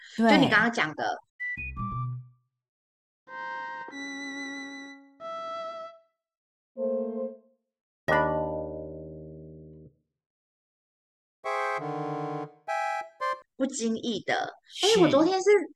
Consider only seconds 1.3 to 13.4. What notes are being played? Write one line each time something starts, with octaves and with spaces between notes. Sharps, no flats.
B6
C2 D#7
A#2 G3 D6
B2 D3
C5 A#5
C#4 B6
E5
A3 A#3 C5
D#2 D4 D#5 B5
G#4 C5 E5 G5 C#6
D3 D#3
E5 G5 G#5
C5 D5 C6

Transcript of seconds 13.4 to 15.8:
不经意的，哎，我昨天是